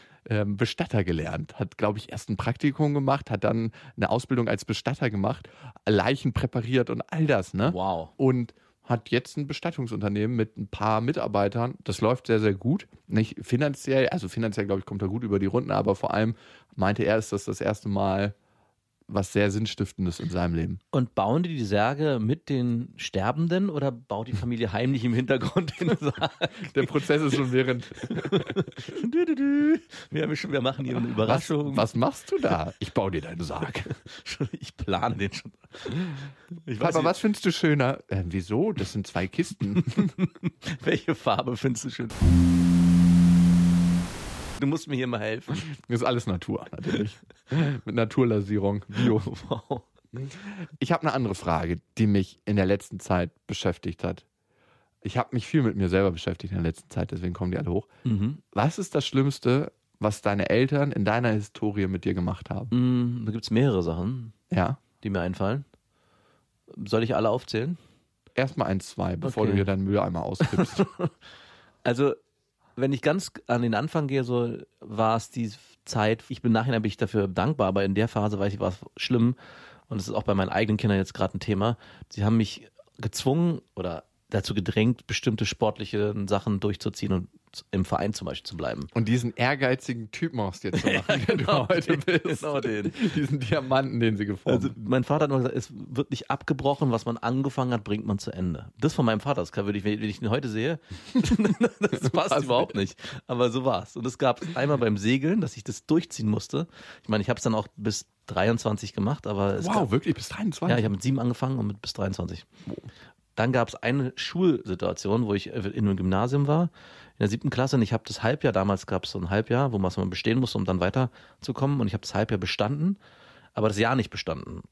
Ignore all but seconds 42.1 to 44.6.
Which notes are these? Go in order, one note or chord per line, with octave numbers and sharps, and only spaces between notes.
F2 F3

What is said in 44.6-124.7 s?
Du musst mir hier mal helfen. Das ist alles Natur, natürlich. Mit Naturlasierung, Bio. Wow. Ich habe eine andere Frage, die mich in der letzten Zeit beschäftigt hat. Ich habe mich viel mit mir selber beschäftigt in der letzten Zeit, deswegen kommen die alle hoch. Was ist das Schlimmste, was deine Eltern in deiner Historie mit dir gemacht haben? Mm, Da gibt's mehrere Sachen, Ja. die mir einfallen. Soll ich alle aufzählen? Erstmal eins, zwei, bevor Okay. du hier deinen Mülleimer auskippst. Also, wenn ich ganz an den Anfang gehe, so war es die Zeit, ich bin nachher bin ich dafür dankbar, aber in der Phase weiß ich, war es schlimm. Und es ist auch bei meinen eigenen Kindern jetzt gerade ein Thema. Sie haben mich gezwungen oder dazu gedrängt, bestimmte sportliche Sachen durchzuziehen und im Verein zum Beispiel zu bleiben. Und diesen ehrgeizigen Typen aus dir zu machen, der Genau du heute den, bist. genau den. Diesen Diamanten, den sie geformt Also mein Vater hat immer gesagt, es wird nicht abgebrochen, was man angefangen hat, bringt man zu Ende. Das von meinem Vater, das kann, würde ich, wenn ich ihn heute sehe, das passt Was? überhaupt nicht. Aber so war's. Und es gab einmal beim Segeln, dass ich das durchziehen musste. Ich meine, ich habe es dann auch bis 23 gemacht, aber es Wow, gab, wirklich bis 23? ja, ich habe mit sieben angefangen und mit bis 23. Dann gab es eine Schulsituation, wo ich äh, in einem Gymnasium war, in der siebten Klasse, und ich habe das Halbjahr, damals gab es so ein Halbjahr, wo man man bestehen musste, um dann weiterzukommen, und ich habe das Halbjahr bestanden, aber das Jahr nicht bestanden.